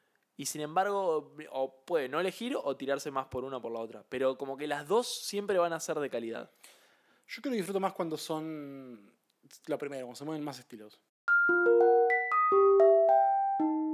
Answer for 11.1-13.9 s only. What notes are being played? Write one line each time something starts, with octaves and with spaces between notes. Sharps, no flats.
F6
F4
A#4
F#5
B6
D#6
G4
E5
G5
D#4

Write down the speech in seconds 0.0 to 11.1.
y sin embargo o puede no elegir o tirarse más por una o por la otra. Pero como que las dos siempre van a ser de calidad Yo creo que disfruto más cuando son lo primero, cuando se mueven más estilos.